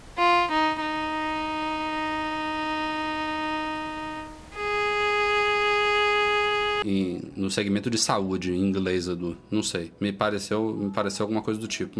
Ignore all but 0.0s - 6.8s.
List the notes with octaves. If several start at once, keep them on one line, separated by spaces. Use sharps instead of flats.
F4
D#4
D#4
G#4